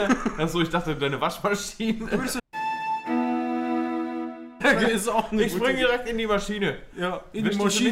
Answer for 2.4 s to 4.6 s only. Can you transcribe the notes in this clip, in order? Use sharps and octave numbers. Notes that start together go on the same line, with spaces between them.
A5
B3 E4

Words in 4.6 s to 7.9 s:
ist auch eine Ich spring direkt in die Maschine. Ja, in die Möchtest du Maschine.